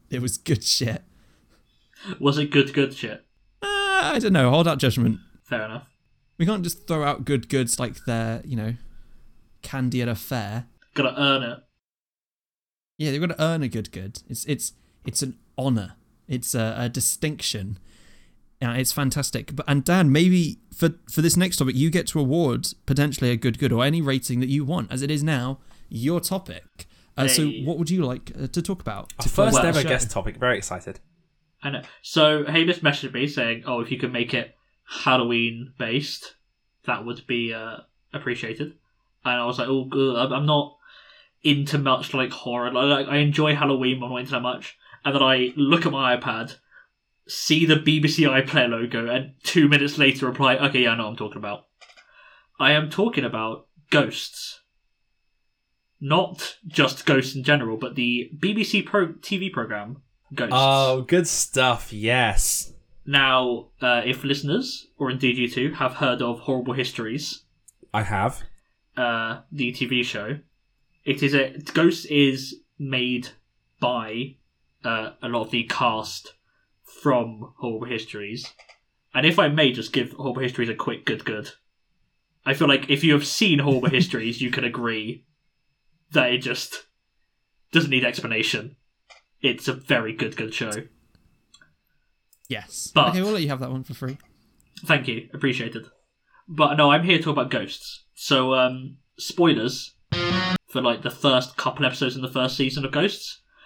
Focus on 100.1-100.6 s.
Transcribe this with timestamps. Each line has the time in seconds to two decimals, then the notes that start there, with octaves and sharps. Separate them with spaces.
100.13 F3
100.31 F#3